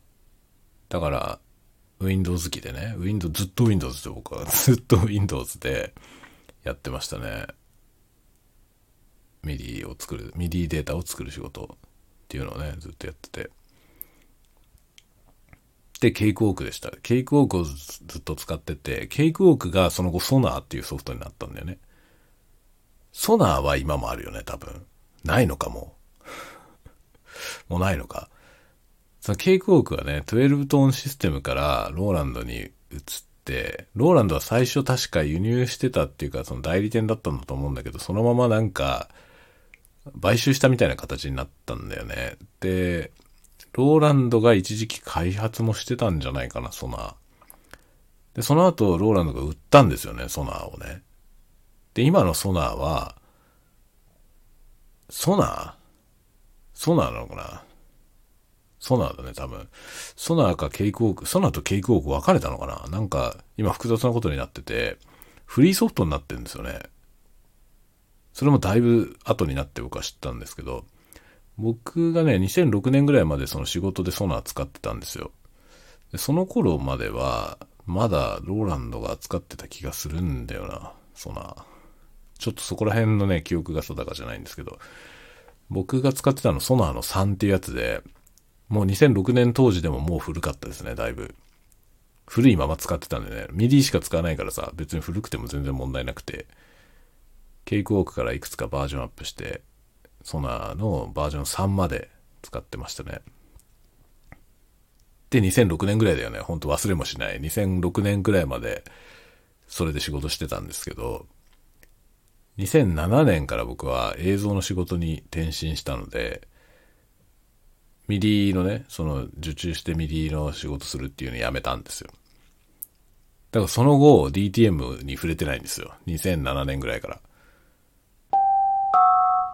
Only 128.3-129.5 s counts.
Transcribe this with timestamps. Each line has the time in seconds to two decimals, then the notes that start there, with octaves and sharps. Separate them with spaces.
128.33 G5
128.94 F#5 C#6 D#6 E6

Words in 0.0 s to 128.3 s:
だから、Windows 機でね、Windows、ずっと Windows で僕は、 ずっと Windows で やってましたね。MIDI を作る、 MIDI データを作る仕事っ ていうのをね、ずっとやってて。で、ケイクウォークでした。ケイクウォークをずっと使ってて、ケイクウォークがその後 SONAR っていうソフトになったんだよね。ソナーは今もあるよね、多分。ないのかも。もうないのか。そのケイクウォークはね、12トーンシステムからローランドに移っ て、ローランドは最初確か輸入してたっていうか、その代理店だったんだと思うんだけど、そのままなんか、買収したみたいな形になったんだよね。で、ローランドが一時期開発もしてたんじゃないかな、ソナー。で、その後、ローランドが売ったんですよね、ソナーをね。で、今のソナーは、ソナー？ソナーなのかな？ソナーだね、多分。ソナーかケイクウォーク、ソナーとケイクウォーク分かれたのかな？なんか、今複雑なことになってて、フリーソフトになってるんですよね。それもだいぶ後になって僕は知ったんですけど、僕がね、2006年ぐらいまでその仕事でソナー使ってたんですよ。でその頃までは、まだローランドが使ってた気がするんだよな、 SONAR。ちょっとそこら辺のね、記憶が定かじゃないんですけど、僕が使ってたの SONAR の3っていうやつで、もう2006年当時でももう古かったですね、だいぶ。古いまま使ってたんでね、 MIDI しか使わないからさ、別に古くても全然問題なくて、ケイクウォークからいくつかバージョンアップして、SONAR のバージョン3まで 使ってましたね。で、2006年ぐらいだよね。ほんと忘れもしない。2006年ぐらいまで、それで仕事してたんですけど、2007年から僕は映像の仕事に転身したので、MIDI のね、その受注して MIDI の仕事するっていうのをやめたんですよ。だからその後 DTM に触れてないんですよ。2007年ぐらいから。